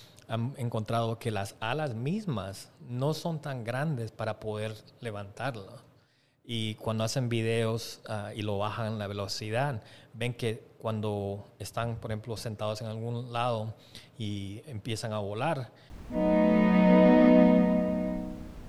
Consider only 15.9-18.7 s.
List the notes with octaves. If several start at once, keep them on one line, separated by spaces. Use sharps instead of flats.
F#3 A3 B3 D#4